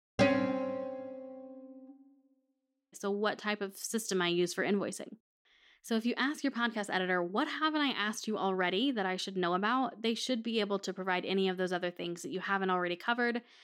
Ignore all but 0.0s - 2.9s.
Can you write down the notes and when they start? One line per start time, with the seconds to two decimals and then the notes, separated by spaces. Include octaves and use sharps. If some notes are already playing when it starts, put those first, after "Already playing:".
0.19 C4 C#4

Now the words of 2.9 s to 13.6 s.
So, what type of system I use for invoicing. So if you ask your podcast editor, what haven't I asked you already that I should know about? They should be able to provide any of those other things that you haven't already covered